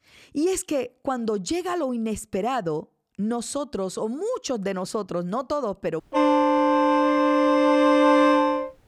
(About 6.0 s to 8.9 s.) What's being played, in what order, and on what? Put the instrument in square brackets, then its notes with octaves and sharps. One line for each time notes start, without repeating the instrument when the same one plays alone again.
[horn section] D4 C5